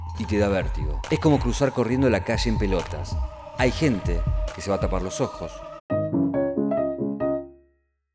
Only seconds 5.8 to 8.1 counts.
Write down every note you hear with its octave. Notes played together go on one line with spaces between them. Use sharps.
G#1 D#5
F#2 C#3 E3
C#2 C#5
C#3 G#3
E5
C#2 D#5
C#3 G#3
C#2 D#5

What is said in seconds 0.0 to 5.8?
y te da vértigo. Es como cruzar corriendo la calle en pelotas. Hay gente que se va a tapar los ojos,